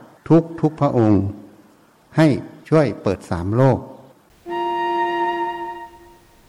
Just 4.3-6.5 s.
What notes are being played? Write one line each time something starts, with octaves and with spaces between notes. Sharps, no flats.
F4 A#5